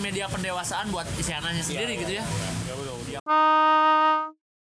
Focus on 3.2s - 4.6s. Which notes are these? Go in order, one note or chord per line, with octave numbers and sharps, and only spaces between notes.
D#4